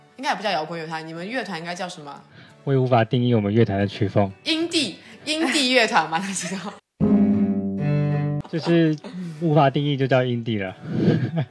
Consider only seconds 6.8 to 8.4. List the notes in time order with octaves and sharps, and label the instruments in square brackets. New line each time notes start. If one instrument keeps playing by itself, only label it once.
[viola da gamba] G2 [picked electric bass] F3 G#3 C4
[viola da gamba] D3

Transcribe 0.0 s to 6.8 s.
应该也不叫摇滚乐团，你们乐团应该叫什么？我也无法定义我们乐团的曲风，阴地音地乐团嘛，那就叫。